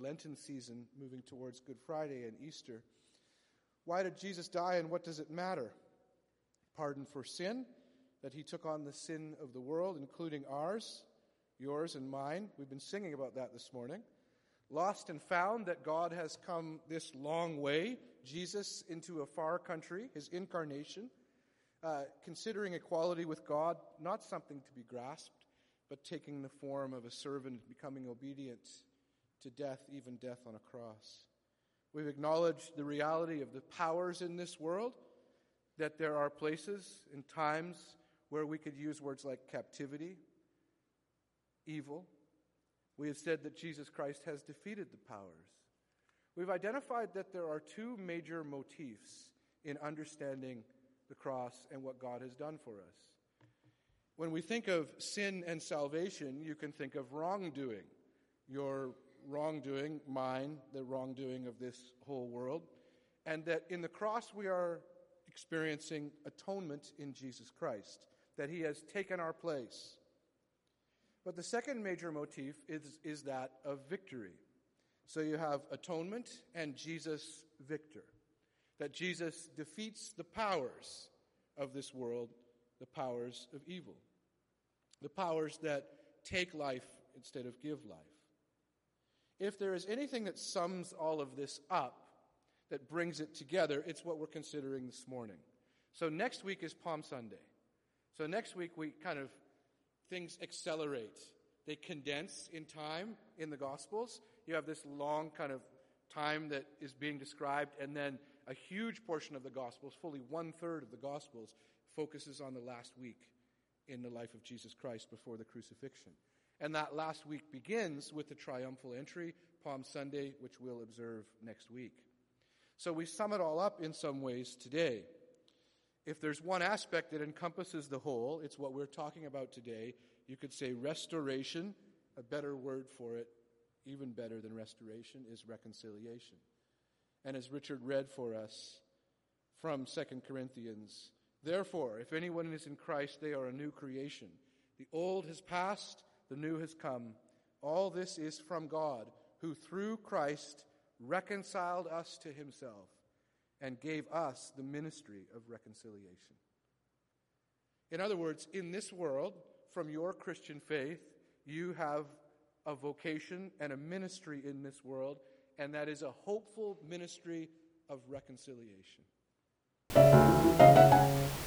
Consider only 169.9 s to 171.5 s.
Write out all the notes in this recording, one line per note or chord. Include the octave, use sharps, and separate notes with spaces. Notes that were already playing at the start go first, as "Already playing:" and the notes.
C#3 D5 E5
D2
E3
E3
C#3 D#5 F5
C#3 E5 F#5
C#3 F#5 G#5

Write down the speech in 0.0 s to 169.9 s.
Lenten season moving towards Good Friday and Easter. Why did Jesus die and what does it matter? Pardon for sin, that he took on the sin of the world, including ours, yours, and mine. We've been singing about that this morning. Lost and found that God has come this long way, Jesus into a far country, his incarnation uh, considering equality with God not something to be grasped, but taking the form of a servant, becoming obedient to death, even death on a cross. We've acknowledged the reality of the powers in this world, that there are places and times where we could use words like captivity, evil. We have said that Jesus Christ has defeated the powers. We've identified that there are two major motifs in understanding the cross and what God has done for us. When we think of sin and salvation, you can think of wrongdoing. Your wrongdoing, mine, the wrongdoing of this whole world. And that in the cross we are experiencing atonement in Jesus Christ, that He has taken our place. But the second major motif is, is that of victory. So you have atonement and Jesus victor that Jesus defeats the powers of this world, the powers of evil, the powers that take life instead of give life. If there is anything that sums all of this up, that brings it together, it's what we're considering this morning. So next week is Palm Sunday. So next week we kind of, things accelerate. They condense in time in the Gospels. You have this long kind of time that is being described, and then a huge portion of the Gospels, fully one third of the Gospels, focuses on the last week in the life of Jesus Christ before the crucifixion. And that last week begins with the triumphal entry, Palm Sunday, which we'll observe next week. So we sum it all up in some ways today. If there's one aspect that encompasses the whole, it's what we're talking about today. You could say restoration, a better word for it, even better than restoration, is reconciliation. And as Richard read for us from 2 Corinthians, therefore, if anyone is in Christ, they are a new creation. The old has passed, the new has come. All this is from God, who through Christ reconciled us to himself and gave us the ministry of reconciliation. In other words, in this world, from your Christian faith, you have a vocation and a ministry in this world, and that is a hopeful ministry of reconciliation.